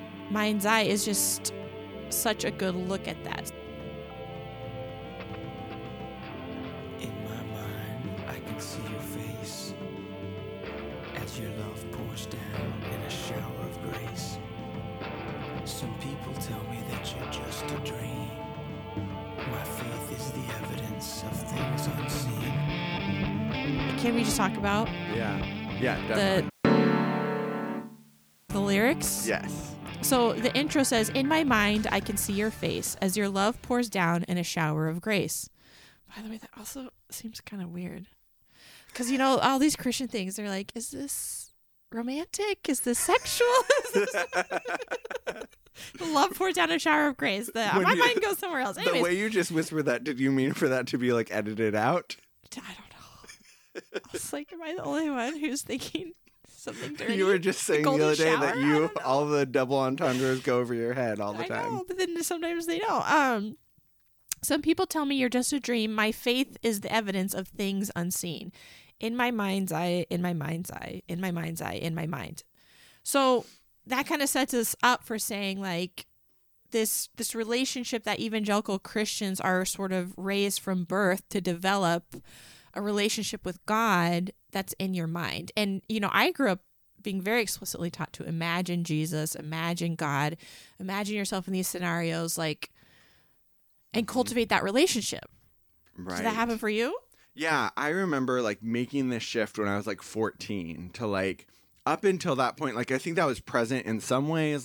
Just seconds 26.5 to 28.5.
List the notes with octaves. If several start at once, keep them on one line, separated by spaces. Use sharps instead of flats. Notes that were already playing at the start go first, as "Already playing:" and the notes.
D3 F#3 A3 A#3 C4